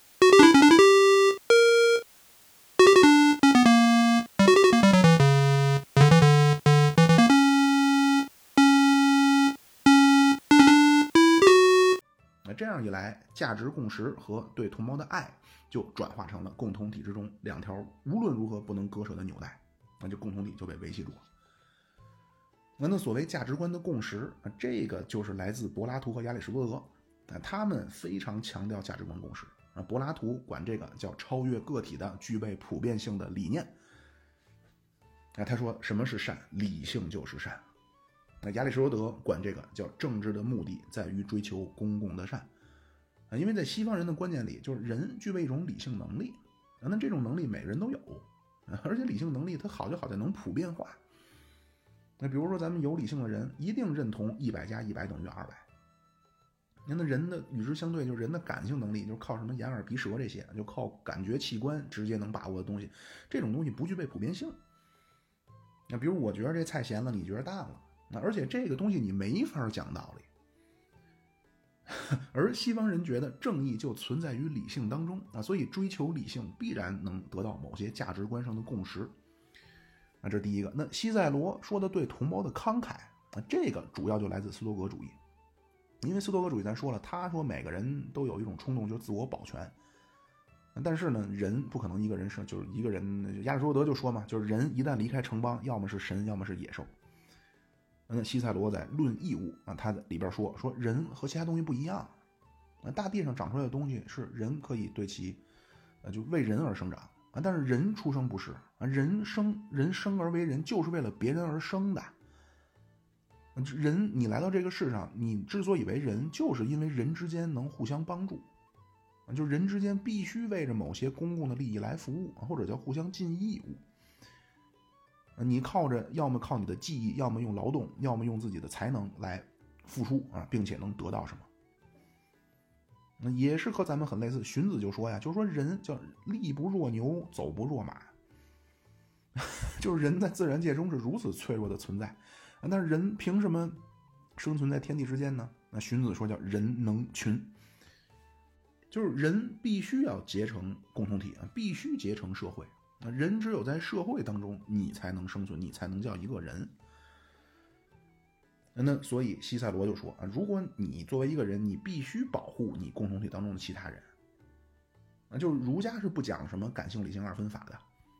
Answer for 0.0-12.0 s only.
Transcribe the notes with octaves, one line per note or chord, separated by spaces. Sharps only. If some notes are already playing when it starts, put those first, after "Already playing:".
F#4
G4
D4
E4
C#4
D4
E4
G4
A#4
F#4
G4
F#4
D4
C#4
B3
A#3
G3
F#4
G4
F#4
A#3
G3
F#3
E3
C#3
C#3
D3
E3
D3
D3
E3
E3
A#3
C#4
C#4
C#4
D4
C#4
D4
E4
G4
F#4